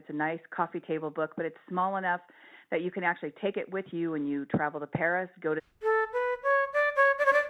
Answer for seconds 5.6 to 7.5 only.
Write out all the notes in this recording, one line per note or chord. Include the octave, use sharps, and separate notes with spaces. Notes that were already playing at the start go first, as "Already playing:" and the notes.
A4
B4
C#5
D5
C#5
D5
C#5
D5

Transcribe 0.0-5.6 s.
It's a nice coffee table book, but it's small enough that you can actually take it with you when you travel to Paris, go to